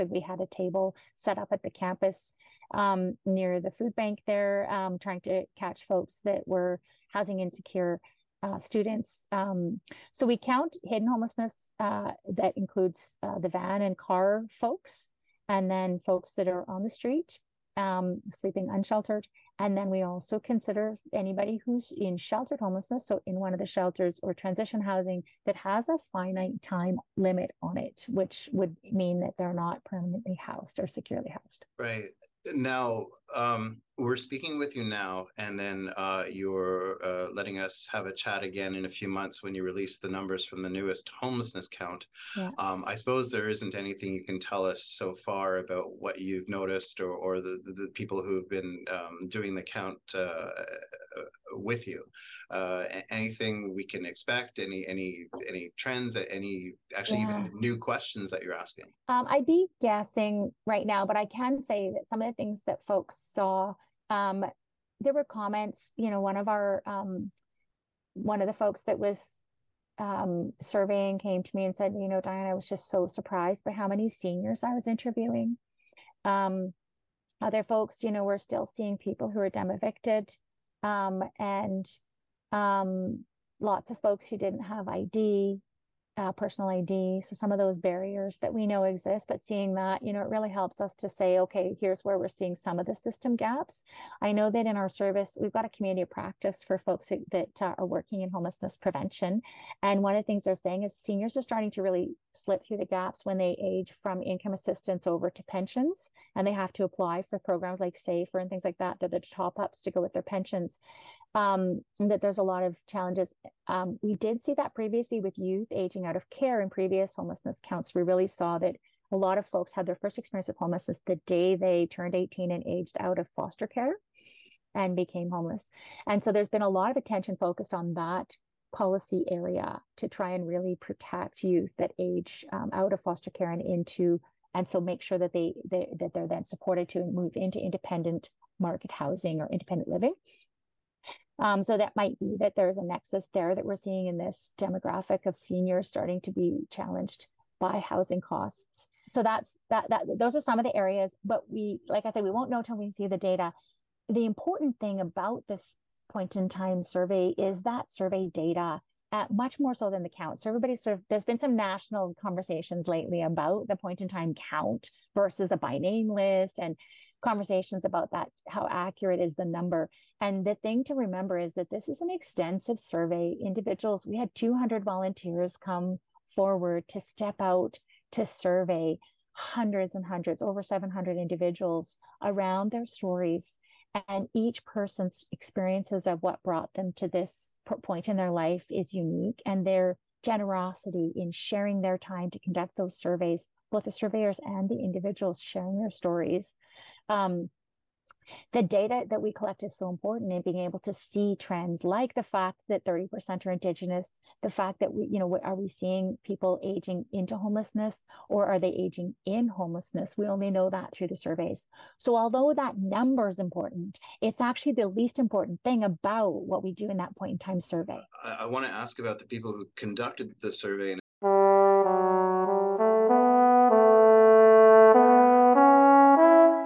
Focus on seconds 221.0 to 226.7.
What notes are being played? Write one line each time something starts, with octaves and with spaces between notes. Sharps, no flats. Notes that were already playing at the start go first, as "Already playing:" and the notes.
G3
F#3
G3
A3
B3
A3
B3
C#4
E4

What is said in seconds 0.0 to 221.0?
we had a table set up at the campus um, near the food bank there, um, trying to catch folks that were housing insecure. Uh, students. Um, so we count hidden homelessness uh, that includes uh, the van and car folks, and then folks that are on the street um, sleeping unsheltered. And then we also consider anybody who's in sheltered homelessness, so in one of the shelters or transition housing that has a finite time limit on it, which would mean that they're not permanently housed or securely housed. Right. Now, um, we're speaking with you now, and then uh, you're uh, letting us have a chat again in a few months when you release the numbers from the newest homelessness count. Yeah. Um, I suppose there isn't anything you can tell us so far about what you've noticed or, or the, the people who've been um, doing the count uh, with you. Uh, anything we can expect? Any any any trends? Any actually yeah. even new questions that you're asking? Um, I'd be guessing right now, but I can say that some of the things that folks saw um, there were comments, you know, one of our, um, one of the folks that was um, surveying came to me and said, you know, Diana, I was just so surprised by how many seniors I was interviewing. Um, other folks, you know, we're still seeing people who are dem evicted um, and um, lots of folks who didn't have ID uh, personal ID. So some of those barriers that we know exist, but seeing that, you know, it really helps us to say, okay, here's where we're seeing some of the system gaps. I know that in our service, we've got a community of practice for folks that uh, are working in homelessness prevention. And one of the things they're saying is seniors are starting to really slip through the gaps when they age from income assistance over to pensions and they have to apply for programs like SAFER and things like that that are the top ups to go with their pensions um, that there's a lot of challenges um, we did see that previously with youth aging out of care in previous homelessness counts we really saw that a lot of folks had their first experience of homelessness the day they turned 18 and aged out of foster care and became homeless. And so there's been a lot of attention focused on that policy area to try and really protect youth that age um, out of foster care and into and so make sure that they, they that they're then supported to move into independent market housing or independent living um, so that might be that there's a nexus there that we're seeing in this demographic of seniors starting to be challenged by housing costs. So that's that that those are some of the areas but we like i said we won't know until we see the data. The important thing about this point in time survey is that survey data at much more so than the count. So everybody's sort of there's been some national conversations lately about the point in time count versus a by name list and conversations about that how accurate is the number. And the thing to remember is that this is an extensive survey. Individuals, we had 200 volunteers come forward to step out to survey hundreds and hundreds, over 700 individuals around their stories and each person's experiences of what brought them to this point in their life is unique and their generosity in sharing their time to conduct those surveys both the surveyors and the individuals sharing their stories um, the data that we collect is so important in being able to see trends like the fact that 30% are indigenous the fact that we you know are we seeing people aging into homelessness or are they aging in homelessness? We only know that through the surveys. So although that number is important it's actually the least important thing about what we do in that point in time survey. I, I want to ask about the people who conducted the survey in